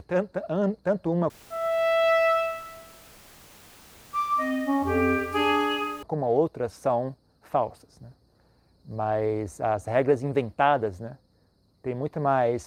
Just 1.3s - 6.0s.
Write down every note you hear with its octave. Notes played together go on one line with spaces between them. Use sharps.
E5
D6
C4 D#5
C#4
F2 G4
D4 G#4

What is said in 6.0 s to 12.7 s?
como a outra são falsas. Né? Mas as regras inventadas né, têm muito mais